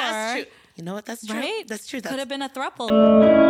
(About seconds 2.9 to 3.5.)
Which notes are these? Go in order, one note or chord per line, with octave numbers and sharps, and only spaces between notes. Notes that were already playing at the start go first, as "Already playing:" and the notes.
Already playing: A3 D5
D#5
C#4 E4 D#5